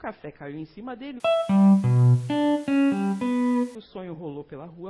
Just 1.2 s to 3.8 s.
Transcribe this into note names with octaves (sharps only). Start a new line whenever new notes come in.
E5
G3
B2
D4
C#4
G3
B3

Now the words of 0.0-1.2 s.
café caiu em cima dele,